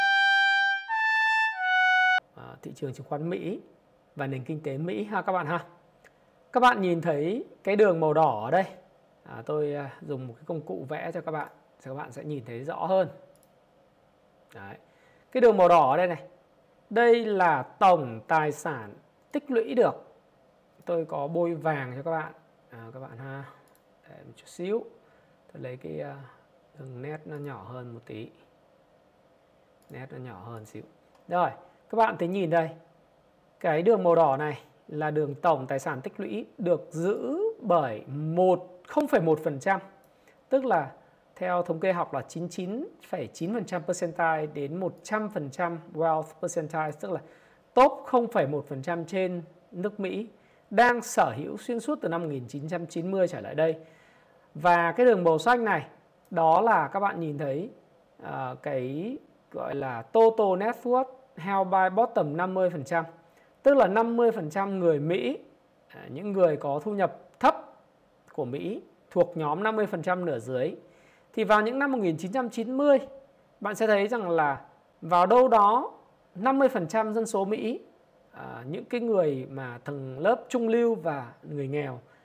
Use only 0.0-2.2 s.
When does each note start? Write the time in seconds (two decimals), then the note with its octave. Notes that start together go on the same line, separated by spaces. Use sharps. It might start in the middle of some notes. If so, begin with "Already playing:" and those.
Already playing: G5
0.91 A5
1.54 F#5